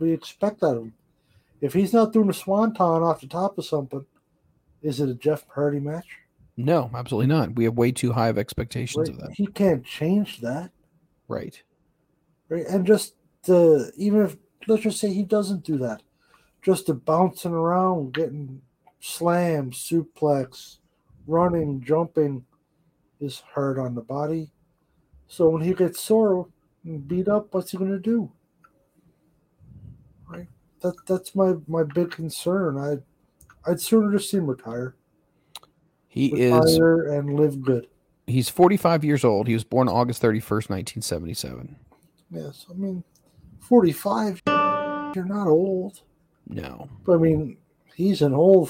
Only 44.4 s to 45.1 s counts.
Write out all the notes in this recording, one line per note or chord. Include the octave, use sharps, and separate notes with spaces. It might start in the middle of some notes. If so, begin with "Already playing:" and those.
D4